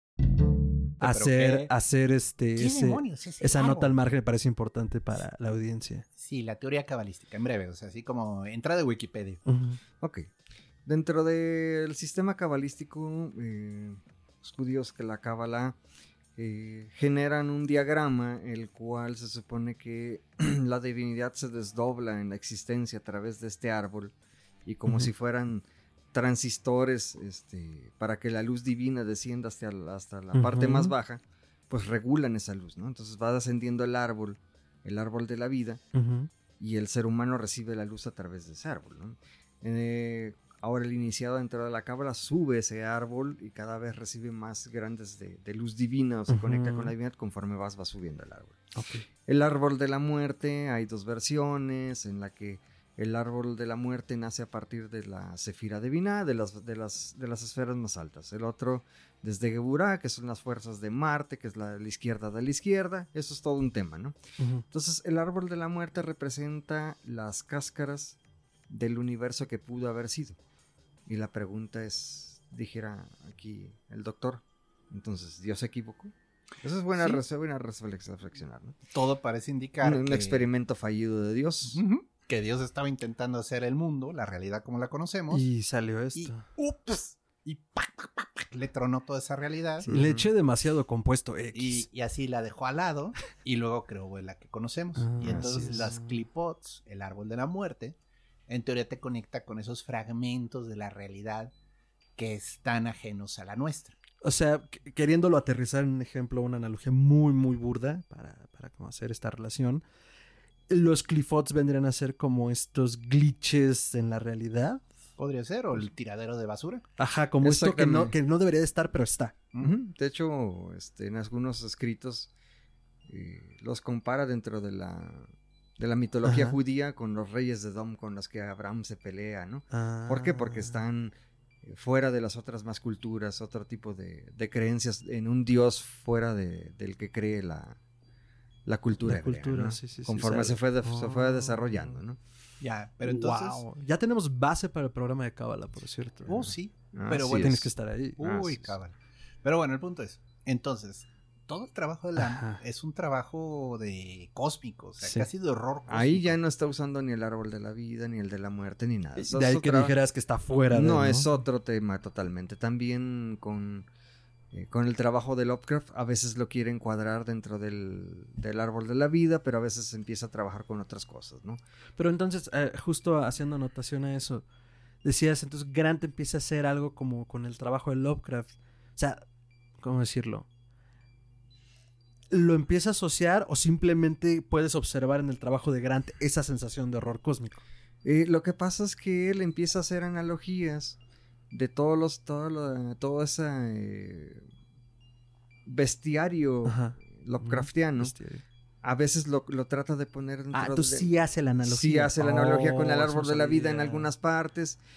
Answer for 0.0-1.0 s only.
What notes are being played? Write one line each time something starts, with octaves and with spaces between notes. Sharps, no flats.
F#1 C2
C#2 D3 F3